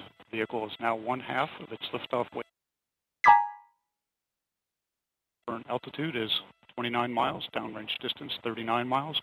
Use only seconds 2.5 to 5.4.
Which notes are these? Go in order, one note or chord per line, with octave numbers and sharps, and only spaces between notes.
G#5 A#5 B5 D6 G#6 B6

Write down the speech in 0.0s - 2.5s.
The vehicle is now one half of its liftoff weight.